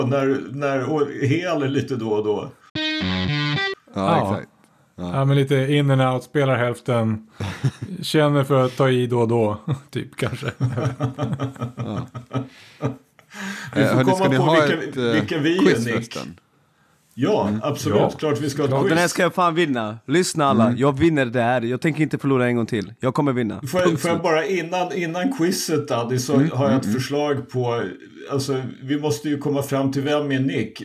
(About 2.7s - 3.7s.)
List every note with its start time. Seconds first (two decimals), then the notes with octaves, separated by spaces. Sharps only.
2.76 D#4
3.01 F#2
3.28 D3
3.56 G4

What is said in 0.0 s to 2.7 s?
När, när, och hel lite då och då.